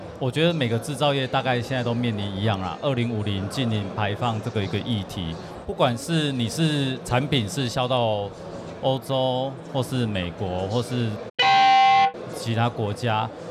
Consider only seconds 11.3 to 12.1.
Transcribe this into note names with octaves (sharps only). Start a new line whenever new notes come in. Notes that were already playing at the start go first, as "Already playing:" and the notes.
B4 G5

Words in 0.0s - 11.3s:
我觉得每个制造业大概现在都面临一样啦，二零五零近零排放这个一个议题，不管是你是产品是销到欧洲或是美国或是